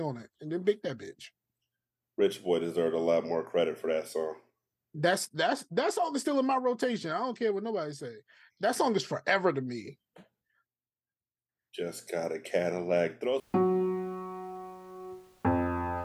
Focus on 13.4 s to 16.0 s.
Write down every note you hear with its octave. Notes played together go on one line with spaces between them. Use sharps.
F#3
F2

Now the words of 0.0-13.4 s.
on it, and then bake that bitch. Rich Boy deserved a lot more credit for that song. That's that's that song is still in my rotation. I don't care what nobody say. That song is forever to me. Just got a Cadillac. Throw